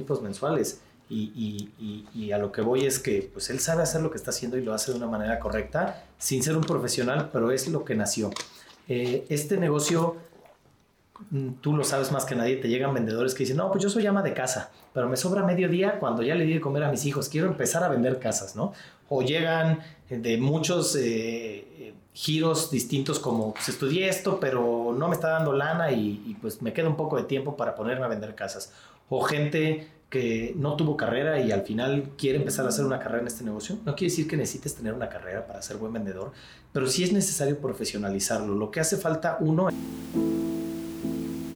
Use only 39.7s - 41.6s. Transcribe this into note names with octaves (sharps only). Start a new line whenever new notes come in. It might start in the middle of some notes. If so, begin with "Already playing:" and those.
Already playing: F2 E3 A3 E4
F2 E3 A3 E4
F2 E3 A3 E4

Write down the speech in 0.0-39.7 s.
pesos mensuales. Y, y, a lo que voy es que pues él sabe hacer lo que está haciendo y lo hace de una manera correcta, sin ser un profesional, pero es lo que nació. Eh, este negocio, tú lo sabes más que nadie, te llegan vendedores que dicen, no, pues yo soy ama de casa, pero me sobra medio día cuando ya le di de comer a mis hijos, quiero empezar a vender casas, ¿no? O llegan de muchos eh, giros distintos como, pues estudié esto, pero no me está dando lana y, y pues me queda un poco de tiempo para ponerme a vender casas. O gente que no tuvo carrera y al final quiere empezar a hacer una carrera en este negocio. No quiere decir que necesites tener una carrera para ser buen vendedor, pero sí es necesario profesionalizarlo. Lo que hace falta, uno,